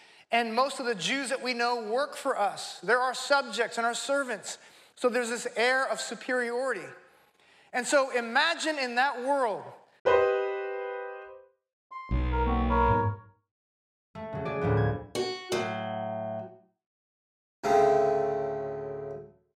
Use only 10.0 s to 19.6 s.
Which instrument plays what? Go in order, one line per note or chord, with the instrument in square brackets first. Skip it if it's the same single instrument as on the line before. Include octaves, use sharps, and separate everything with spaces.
[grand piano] G4 B4 C5 D#5
[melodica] C6
[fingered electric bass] B1
[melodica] A#4
[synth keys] A#3 [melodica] C4 F#4
[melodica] A#4 C#5 [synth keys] B5
[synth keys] G#2
[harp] A3
C#3 F#3
F#3 G#4 D5
D2 A2 F3 B3
G#6
[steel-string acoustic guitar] F#4
A2 F#3
[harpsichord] D2 A2 C#3 C4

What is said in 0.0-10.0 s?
And most of the Jews that we know work for us. They're our subjects and our servants. So there's this air of superiority. And so imagine in that world,